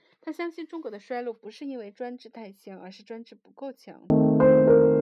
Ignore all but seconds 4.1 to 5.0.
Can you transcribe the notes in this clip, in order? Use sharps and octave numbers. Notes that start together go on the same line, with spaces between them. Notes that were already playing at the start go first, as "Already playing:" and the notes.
Already playing: D#3 A3 C4
C5
A#4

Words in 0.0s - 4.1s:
他相信中国的衰落不是因为专制太强，而是专制不够强。